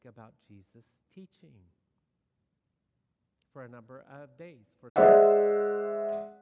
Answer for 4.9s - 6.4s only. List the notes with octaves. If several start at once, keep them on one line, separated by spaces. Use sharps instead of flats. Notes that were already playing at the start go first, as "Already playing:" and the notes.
G#3 C5 D5 E5 F#5